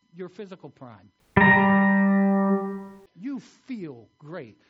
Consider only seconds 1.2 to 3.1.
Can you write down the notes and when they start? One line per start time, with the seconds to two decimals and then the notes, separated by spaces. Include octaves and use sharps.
1.37 G3 A#5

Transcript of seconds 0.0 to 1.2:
your physical prime.